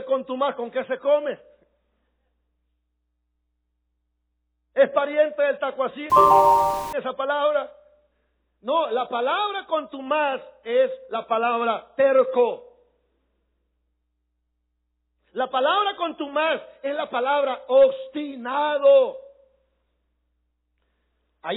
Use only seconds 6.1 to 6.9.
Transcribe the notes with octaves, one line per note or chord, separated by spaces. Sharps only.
C6
G4 D5 A#5 D6
G5 A#5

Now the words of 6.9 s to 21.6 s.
esa palabra? No, la palabra contumaz es la palabra terco. La palabra contumaz es la palabra obstinado. Hay